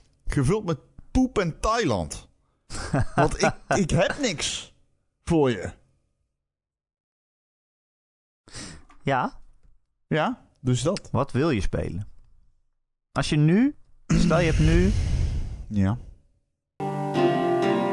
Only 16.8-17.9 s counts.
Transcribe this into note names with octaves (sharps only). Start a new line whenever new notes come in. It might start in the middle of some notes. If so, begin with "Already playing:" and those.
Already playing: D3 G3 D4 A#4
C3 F3 C4 F4
G3 A#3 F4 A#4